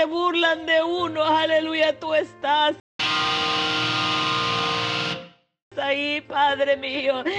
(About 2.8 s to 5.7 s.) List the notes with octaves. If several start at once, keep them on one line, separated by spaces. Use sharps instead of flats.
D#3 F3